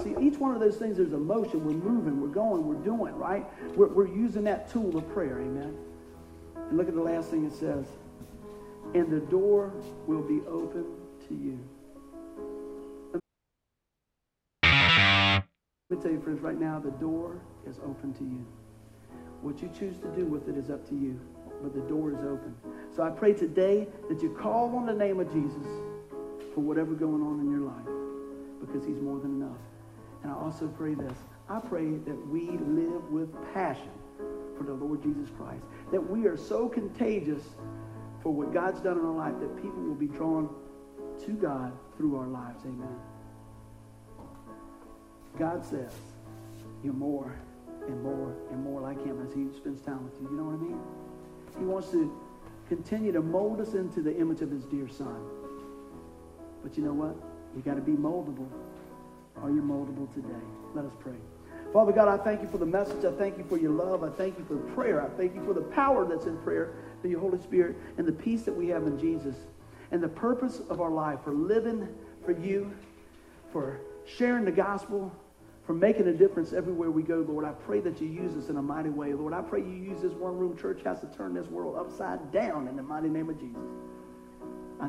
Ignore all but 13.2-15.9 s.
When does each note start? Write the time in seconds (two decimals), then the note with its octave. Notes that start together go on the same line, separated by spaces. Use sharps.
14.64 E2
14.72 C#3
14.80 F2
14.89 E3
14.97 G2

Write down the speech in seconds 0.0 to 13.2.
see, each one of those things, there's a motion. We're moving, we're going, we're doing, right? We're, we're using that tool of prayer, amen? And look at the last thing it says. And the door will be open to you. Let